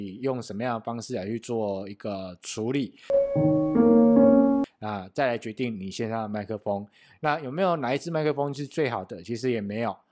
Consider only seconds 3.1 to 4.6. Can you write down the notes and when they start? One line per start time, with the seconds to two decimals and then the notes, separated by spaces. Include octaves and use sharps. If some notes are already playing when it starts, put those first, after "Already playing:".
Already playing: C#5
3.35 D#3
3.75 A#3
4.16 C#4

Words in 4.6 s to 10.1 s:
啊？再来决定你线上的麦克风。那有没有哪一支麦克风是最好的？其实也没有，